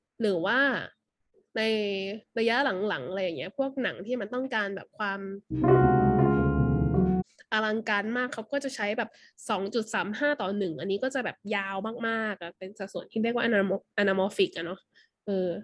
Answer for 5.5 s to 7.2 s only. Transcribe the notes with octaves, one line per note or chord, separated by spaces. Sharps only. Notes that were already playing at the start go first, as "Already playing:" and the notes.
Already playing: C2 D#3
C3 F4
F#4
C#2
G#3
C#3 F4
D2
E1
E3
F#3 F#4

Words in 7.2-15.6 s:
อลังการมากเขาก็จะใช้แบบสองจุดสามห้าต่อหนึ่งอันนี้ก็จะแบบยาวมากๆ เป็นสัดส่วนที่เรียกว่า anamorphic อะเนาะ เออ